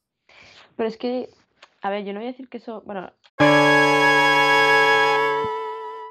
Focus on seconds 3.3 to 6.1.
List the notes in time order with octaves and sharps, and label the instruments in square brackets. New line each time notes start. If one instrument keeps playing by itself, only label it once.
[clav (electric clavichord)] D3 D4 D5 [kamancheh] A4 B5 [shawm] C#5 [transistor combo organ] G#5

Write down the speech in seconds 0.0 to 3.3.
Pero es que, a ver, yo no voy a decir que eso, bueno,